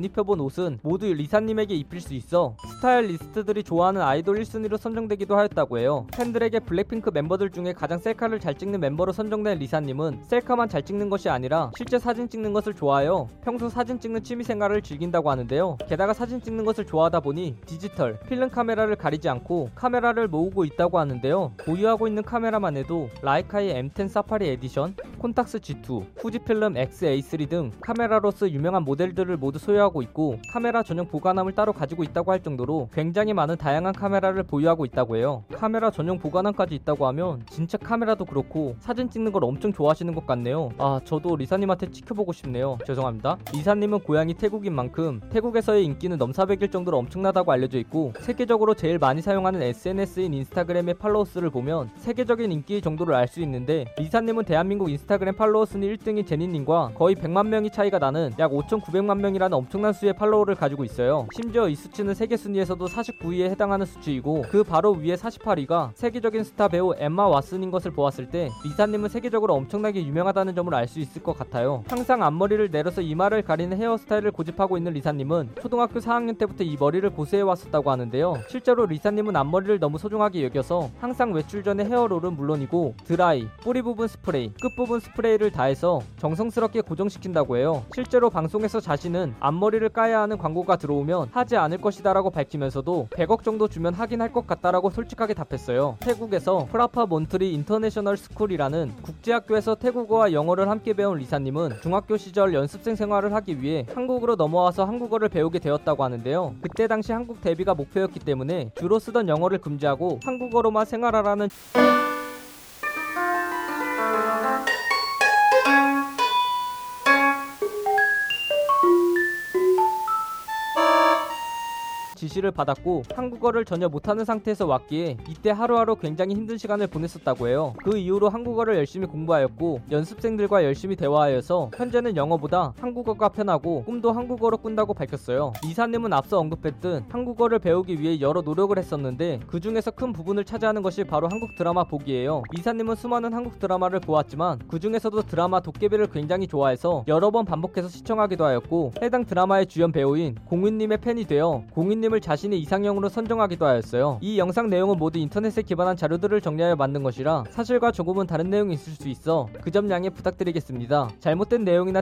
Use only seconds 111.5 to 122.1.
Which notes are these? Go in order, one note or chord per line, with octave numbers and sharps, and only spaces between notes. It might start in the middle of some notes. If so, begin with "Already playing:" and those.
B3 D4
D5
D#4
F4
A5
B5
D4
B4
A3
G#3
A3
C4
A#5
C#6
G#5
C5
C#4
B4
C#4
G#4
G5
G#6
F7
D5
C#6
F4
A6
F#4
A5
E6
A5
D#4 E4 C#5 D5
A#5